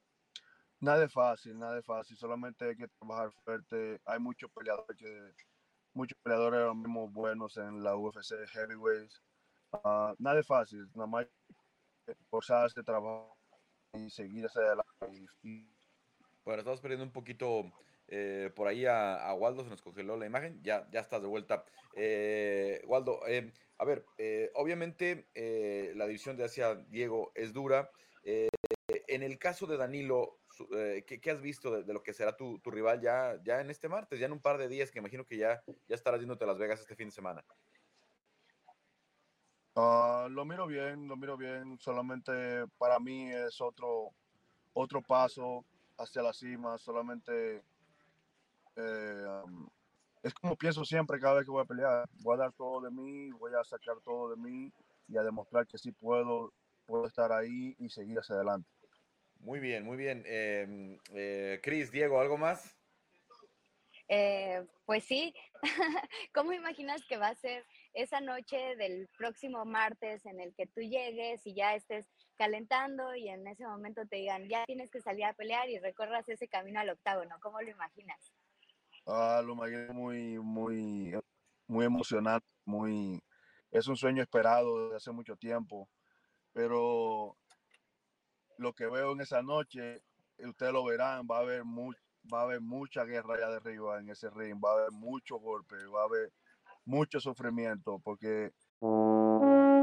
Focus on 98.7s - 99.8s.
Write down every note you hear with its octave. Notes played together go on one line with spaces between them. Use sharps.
A2
C#4